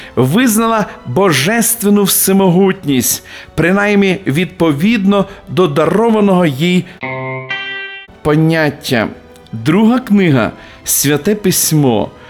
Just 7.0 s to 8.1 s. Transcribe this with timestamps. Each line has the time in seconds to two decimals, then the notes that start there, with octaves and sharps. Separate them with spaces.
7.03 C3
7.51 G4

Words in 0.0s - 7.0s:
визнала божественну всемогутність, принаймні відповідно до дарованого їй